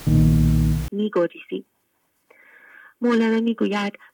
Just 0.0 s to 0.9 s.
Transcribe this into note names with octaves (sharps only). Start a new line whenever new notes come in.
B1 A#2 D#3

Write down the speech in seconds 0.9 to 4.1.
میگریزیم. مولانا می‌گوید